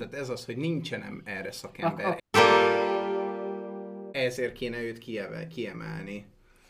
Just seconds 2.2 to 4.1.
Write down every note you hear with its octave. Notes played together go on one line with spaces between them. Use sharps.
G3 A#3 F4 G4 A4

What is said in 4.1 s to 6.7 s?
ezért kéne őt kiemelni.